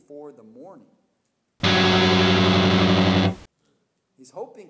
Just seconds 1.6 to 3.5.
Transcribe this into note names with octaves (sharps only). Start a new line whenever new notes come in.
G2 F#3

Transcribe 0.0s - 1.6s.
for the morning.